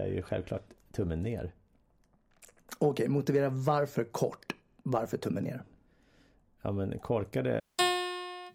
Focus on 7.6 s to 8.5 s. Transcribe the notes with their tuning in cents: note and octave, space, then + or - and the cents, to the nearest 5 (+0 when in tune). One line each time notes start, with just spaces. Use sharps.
F4 +45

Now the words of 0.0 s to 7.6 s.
är ju självklart tummen ner. Okej, motivera varför kort. Varför tummen ner? Ja men korkade